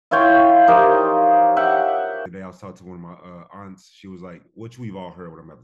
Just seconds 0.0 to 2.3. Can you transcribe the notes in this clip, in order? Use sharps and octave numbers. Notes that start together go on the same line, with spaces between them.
E4 F4 C#5 G5
F3 D#4 G4 A#4
E5 F#5 G5